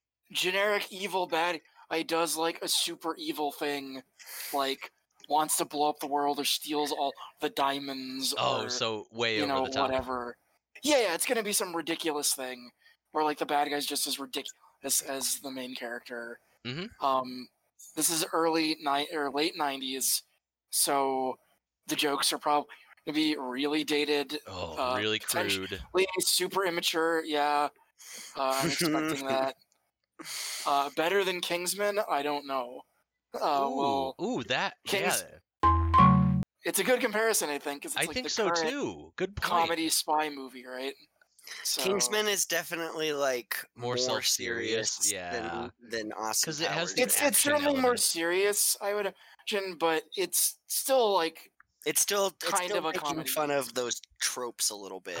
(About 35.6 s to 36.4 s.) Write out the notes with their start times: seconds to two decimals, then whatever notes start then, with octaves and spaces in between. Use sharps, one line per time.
35.63 E2 C6
35.94 C6
35.98 C#3 F#3 A3 C#6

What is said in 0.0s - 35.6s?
generic evil bad guy does like a super evil thing, like wants to blow up the world or steals all the diamonds. Oh, or, so way you over know the top. whatever. Yeah, yeah, it's gonna be some ridiculous thing where like the bad guy's just as ridiculous as the main character. Mhm. Um, this is early night or late nineties, so the jokes are probably gonna be really dated, Oh, uh, really crude. super immature. Yeah, uh, I'm expecting that. Uh, better than Kingsman? I don't know. Uh, ooh, well, ooh, that King's- yeah.